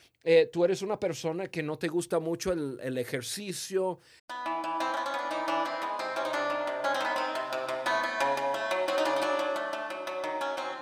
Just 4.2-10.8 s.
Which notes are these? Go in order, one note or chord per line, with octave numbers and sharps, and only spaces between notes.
B3
E3
E3
E3 C4
C#4
B3
C#4
B3 D4
E3 D#4
E3 D4
E3 C4
G#3 B3
C3 C4
C3 C#4
D#4
C3 D4
D#3
C3
G#3 C#4
C4
D#3 B3
D#3 C4
C3
C3
C3
A3 B3
A3
C#3
C#3
A3
F#3
F#3 C4
D#4
C#3 D4
D#4
F#3 D4
F#3
A3
A3
F#3
F#3
D#3
F#3 C#4
F#3 C4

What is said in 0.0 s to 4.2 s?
eh, tú eres una persona que no te gusta mucho el, ejercicio.